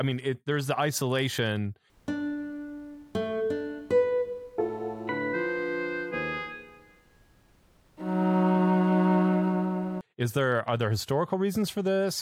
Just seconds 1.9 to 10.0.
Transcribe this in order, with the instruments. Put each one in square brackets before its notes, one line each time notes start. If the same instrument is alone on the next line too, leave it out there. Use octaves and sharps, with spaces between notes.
[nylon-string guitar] D4
A3
D4
B4
[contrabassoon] A2 [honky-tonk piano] F4 F#4 A4
[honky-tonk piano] D3 [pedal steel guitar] B4 B5
[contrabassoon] F3 [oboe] C5
[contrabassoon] D#2 [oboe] G#4 [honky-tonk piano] C5
[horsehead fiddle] F#3 D#4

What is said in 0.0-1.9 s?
I mean, it, there's the isolation.